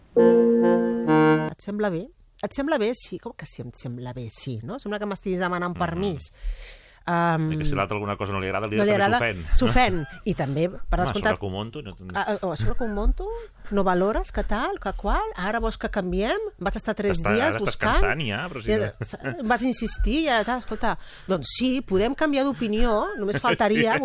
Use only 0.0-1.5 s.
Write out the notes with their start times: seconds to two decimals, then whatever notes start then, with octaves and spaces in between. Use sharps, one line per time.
0.16 F3 A#3
0.62 F3
1.07 D#3